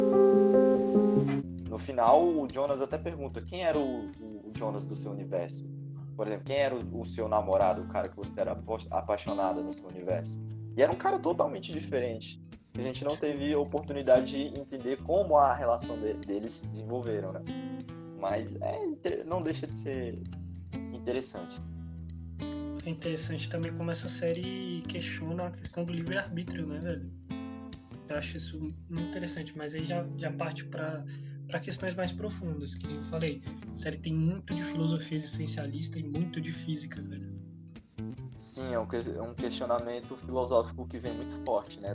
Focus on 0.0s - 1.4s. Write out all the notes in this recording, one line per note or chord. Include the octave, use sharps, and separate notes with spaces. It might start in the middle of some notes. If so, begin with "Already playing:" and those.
Already playing: G#3 C4 G4
G4
G#3
C4
C4
G#3
C#3